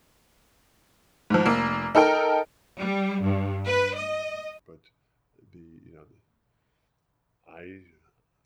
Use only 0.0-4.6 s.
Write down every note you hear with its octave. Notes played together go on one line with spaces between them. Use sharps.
G#2 F3
F1 A#3
D#4 A4 A#4 G5
G3
G2
B4
D#5